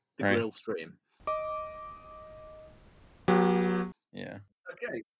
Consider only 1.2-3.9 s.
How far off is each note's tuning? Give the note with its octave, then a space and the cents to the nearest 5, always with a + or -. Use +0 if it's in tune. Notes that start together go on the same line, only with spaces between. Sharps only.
D#5 +0 D6 -10
F#3 -20 B3 -45 G4 +15